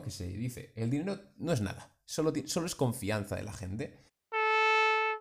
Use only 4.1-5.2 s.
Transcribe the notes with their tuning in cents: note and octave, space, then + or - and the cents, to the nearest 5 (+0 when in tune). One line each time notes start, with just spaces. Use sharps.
A4 -10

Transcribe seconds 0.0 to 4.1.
Que se dice. El dinero no es nada, solo, solo es confianza de la gente.